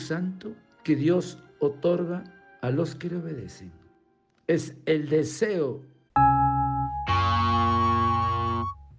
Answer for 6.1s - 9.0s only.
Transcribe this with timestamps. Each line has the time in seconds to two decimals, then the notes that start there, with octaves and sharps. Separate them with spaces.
6.16 C#2 C3 C#4 G#5 E6
7.08 F#2 A#2 C#6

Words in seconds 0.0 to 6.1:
Santo que Dios otorga a los que le obedecen. Es el deseo